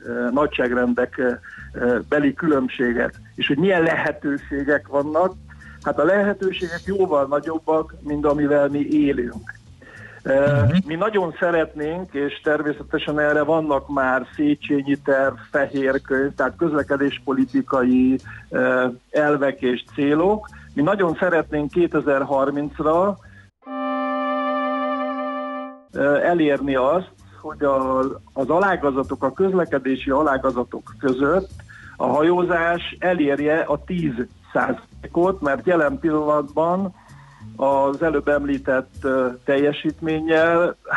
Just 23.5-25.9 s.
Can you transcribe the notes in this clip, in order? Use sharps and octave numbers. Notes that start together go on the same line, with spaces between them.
C4 D5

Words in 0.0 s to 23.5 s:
nagyságrendek beli különbséget, és hogy milyen lehetőségek vannak. Hát a lehetőségek jóval nagyobbak, mint amivel mi élünk. Uh-huh. Mi nagyon szeretnénk, és természetesen erre vannak már Széchenyi terv, fehér könyv, tehát közlekedéspolitikai elvek és célok. Mi nagyon szeretnénk 2030-ra